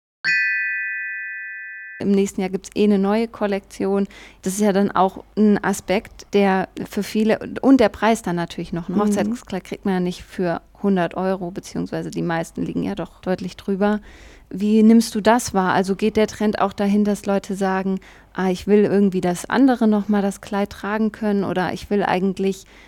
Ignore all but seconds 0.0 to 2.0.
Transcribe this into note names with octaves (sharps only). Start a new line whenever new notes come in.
G6 A6 B6 D#7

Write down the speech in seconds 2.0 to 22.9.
Im nächsten Jahr gibt es eh eine neue Kollektion. Das ist ja dann auch ein Aspekt, der für viele und der Preis dann natürlich noch. Ein mhm. Hochzeitskleid kriegt man ja nicht für 100 Euro, beziehungsweise die meisten liegen ja doch deutlich drüber. Wie nimmst du das wahr? Also geht der Trend auch dahin, dass Leute sagen, ah, ich will irgendwie, dass andere nochmal das Kleid tragen können oder ich will eigentlich